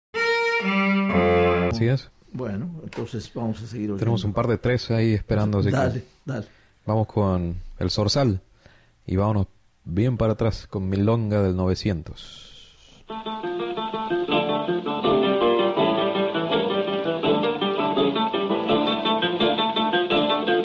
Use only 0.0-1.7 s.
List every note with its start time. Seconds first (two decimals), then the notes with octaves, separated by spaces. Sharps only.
0.16 A#4
0.63 G3
1.09 F2